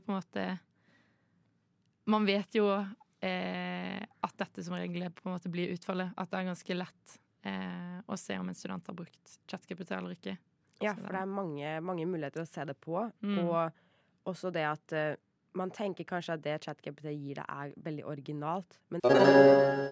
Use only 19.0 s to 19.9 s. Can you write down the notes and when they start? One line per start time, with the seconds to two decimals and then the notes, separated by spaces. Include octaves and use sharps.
19.04 B2
19.09 C#3
19.14 C3
19.19 G3
19.24 C#3